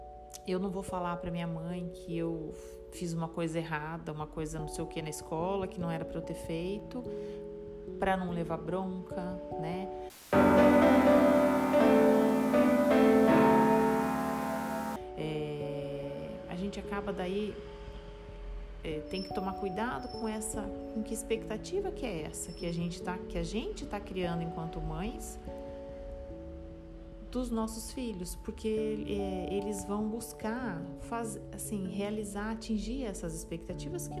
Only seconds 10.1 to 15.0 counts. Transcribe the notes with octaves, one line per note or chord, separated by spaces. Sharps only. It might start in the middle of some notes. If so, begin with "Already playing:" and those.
E1 E2 D3 G3 B3
B3 D4
C4 E4
B3 D4
D4
A3 C4
B3 D4
A3 C4
D2 C3 E3 F#3 A3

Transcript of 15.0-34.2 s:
É, a gente acaba daí é, tem que tomar cuidado com essa, com que expectativa que é essa que a gente tá, que a gente está criando enquanto mães dos nossos filhos, porque é, eles vão buscar faz, assim, realizar, atingir essas expectativas que